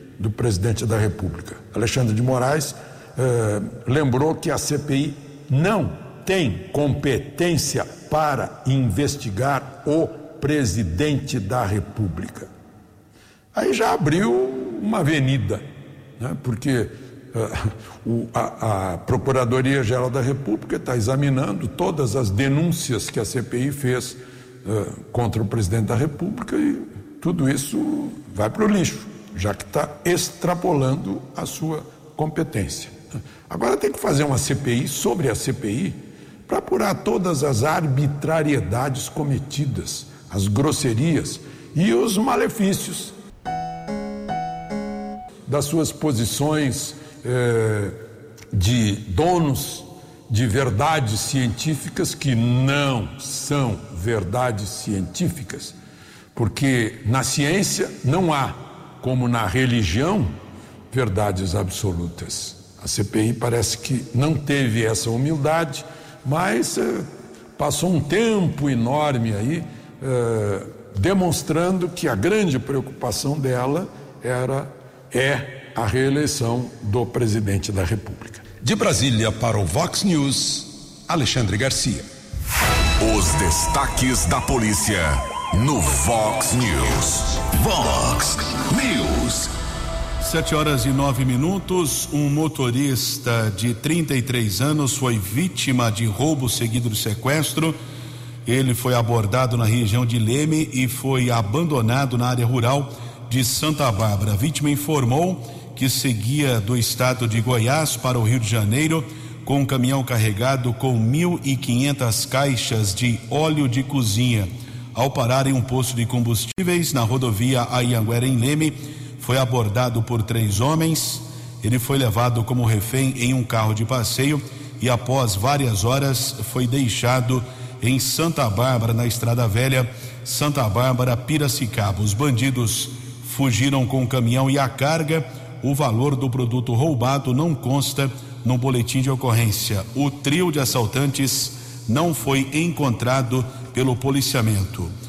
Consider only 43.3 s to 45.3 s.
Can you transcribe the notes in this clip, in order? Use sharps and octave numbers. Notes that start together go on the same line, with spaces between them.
E3 F#5
G#3 C#4
E3 F#5
G#3 C#4